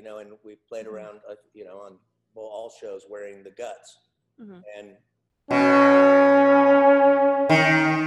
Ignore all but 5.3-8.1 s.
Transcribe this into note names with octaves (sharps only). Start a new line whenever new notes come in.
B2 C#4
D#3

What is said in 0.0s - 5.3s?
know, and we played mm-hmm. around, uh, you know, on all shows wearing the guts, mm-hmm. and